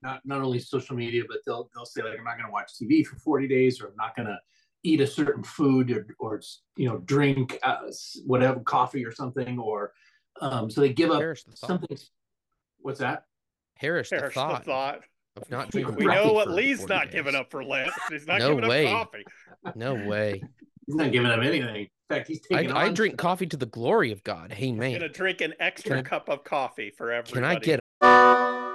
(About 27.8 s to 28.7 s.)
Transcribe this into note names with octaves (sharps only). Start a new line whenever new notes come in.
B3 F#4 D5